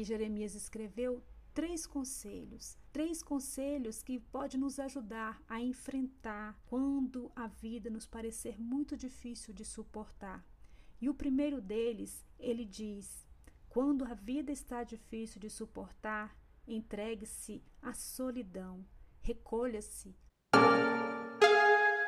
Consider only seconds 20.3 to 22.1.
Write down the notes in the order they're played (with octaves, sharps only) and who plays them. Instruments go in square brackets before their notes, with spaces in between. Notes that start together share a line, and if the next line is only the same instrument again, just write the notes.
[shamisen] A#3 C#4 A4 [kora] A#4 D5 [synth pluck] F6
[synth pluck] G#4 F5 [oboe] G#5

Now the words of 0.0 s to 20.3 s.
Jeremias escreveu, três conselhos. Três conselhos que podem nos ajudar a enfrentar quando a vida nos parecer muito difícil de suportar. E o primeiro deles, ele diz: quando a vida está difícil de suportar, entregue-se à solidão, recolha-se